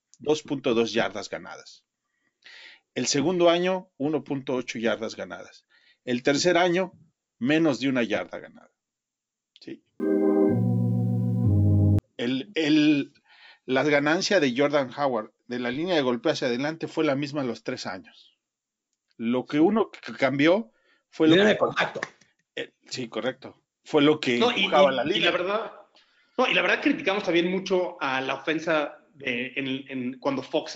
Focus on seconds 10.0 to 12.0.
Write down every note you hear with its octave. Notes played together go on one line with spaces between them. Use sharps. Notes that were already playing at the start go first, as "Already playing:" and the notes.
Already playing: G#3 B3 D#4 G4 C5
A#2 F#3 B3
G2 D#3 G#3 C4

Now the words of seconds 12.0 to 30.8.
El, el, la ganancia de Jordan Howard de la línea de golpeo hacia adelante fue la misma en los tres años. Lo que uno cambió fue lo que, de contacto. Eh, sí, correcto. Fue lo que no, y, la línea. Y la verdad, no, y la verdad criticamos también mucho a la ofensa de, en, en, cuando Fox